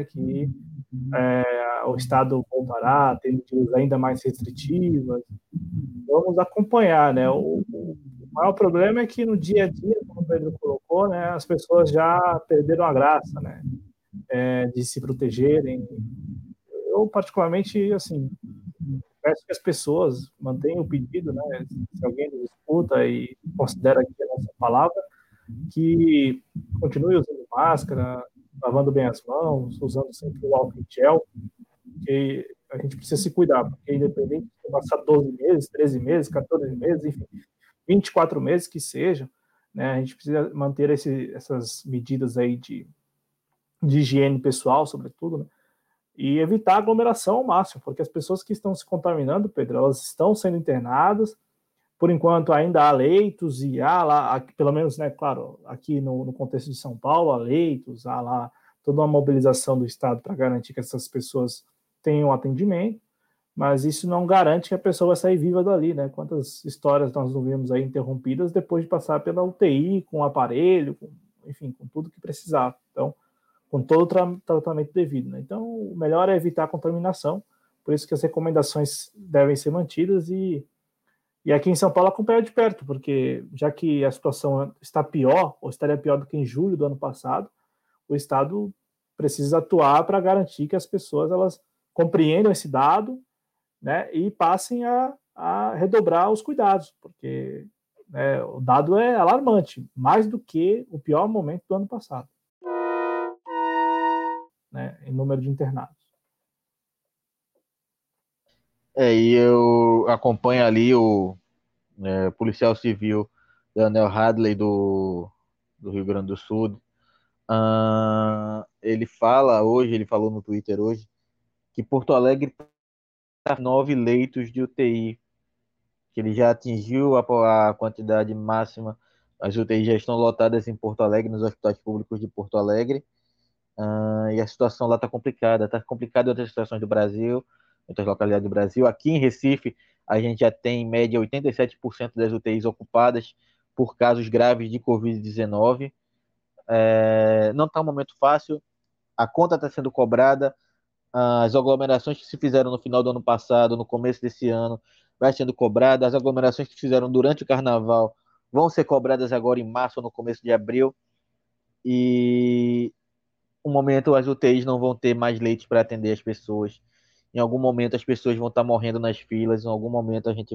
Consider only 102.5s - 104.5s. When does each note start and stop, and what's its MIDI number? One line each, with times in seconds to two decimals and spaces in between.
102.65 103.29 65
102.65 103.29 66
102.65 103.29 70
102.65 103.29 71
102.65 103.29 75
103.48 104.42 64
103.48 104.42 71
103.48 104.42 82